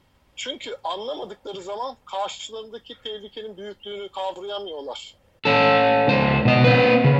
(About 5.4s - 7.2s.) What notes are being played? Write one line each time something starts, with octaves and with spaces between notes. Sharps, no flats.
C#4 A4
C#2 C5
B2 D#5
C4 B4
C#3